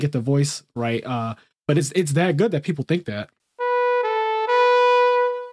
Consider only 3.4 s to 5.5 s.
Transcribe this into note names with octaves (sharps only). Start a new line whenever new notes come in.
B4
A4
B4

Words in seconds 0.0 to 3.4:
get the voice right. Uh, but it's it's that good that people think that.